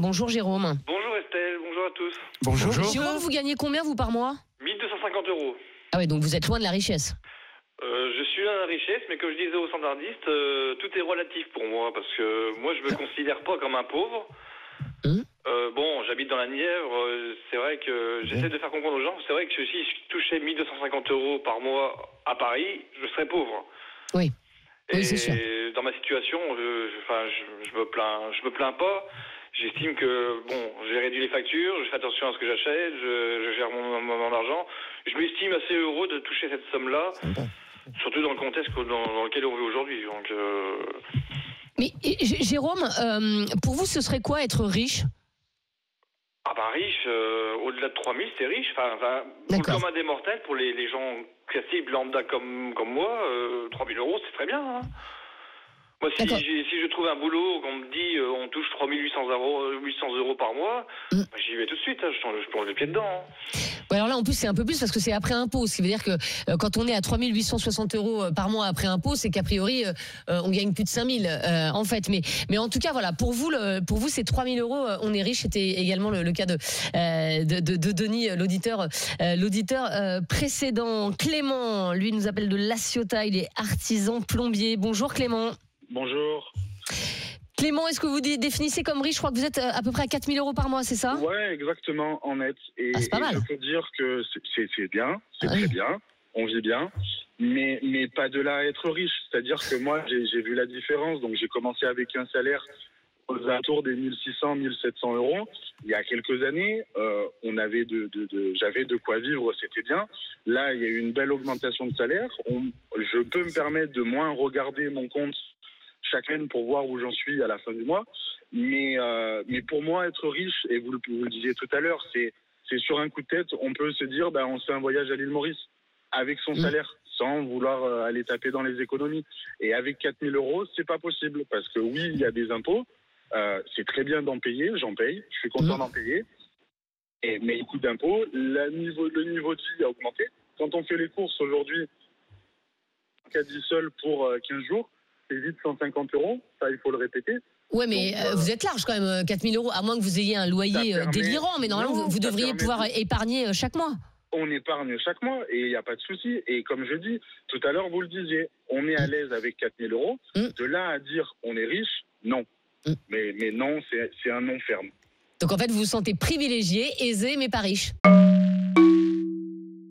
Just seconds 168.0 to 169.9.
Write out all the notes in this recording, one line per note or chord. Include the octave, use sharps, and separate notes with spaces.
F#3
E4